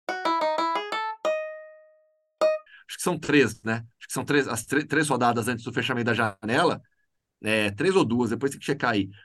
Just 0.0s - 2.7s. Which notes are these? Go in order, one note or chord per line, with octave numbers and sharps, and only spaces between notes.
F#4
E4
D#4
E4
G#4
A4
D#5
D#5